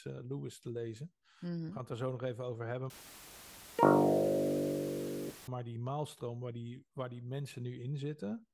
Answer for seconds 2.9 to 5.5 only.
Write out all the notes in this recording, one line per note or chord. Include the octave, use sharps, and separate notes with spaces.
G1 A#4